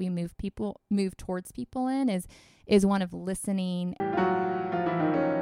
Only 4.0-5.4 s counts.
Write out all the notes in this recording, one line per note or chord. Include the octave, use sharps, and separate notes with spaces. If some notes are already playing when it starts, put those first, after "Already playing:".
Already playing: A2 E3 G3 G4
F4
F#3 F#4
F3 F4
E3 E4
D#3 D#4
C#4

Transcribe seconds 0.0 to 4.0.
we move people move towards people in is is one of listening